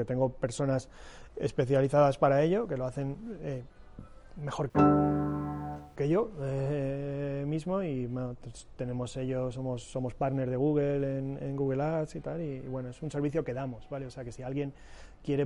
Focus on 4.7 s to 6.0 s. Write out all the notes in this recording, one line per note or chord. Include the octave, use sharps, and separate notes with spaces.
D2 D3 G3 D4 E6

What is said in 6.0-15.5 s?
que yo eh, mismo y pues, tenemos ellos, somos, somos partner de Google en, Google Ads y tal y, bueno, es un servicio que damos, ¿vale? O sea que si alguien quiere,